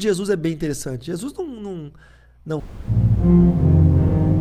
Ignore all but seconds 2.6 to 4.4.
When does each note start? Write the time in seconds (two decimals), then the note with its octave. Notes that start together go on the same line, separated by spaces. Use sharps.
2.84 A#1 G#2
3.19 C2 C3 F3
3.54 F1 F2 C3 D#3
3.90 G1 F2 C3 D#3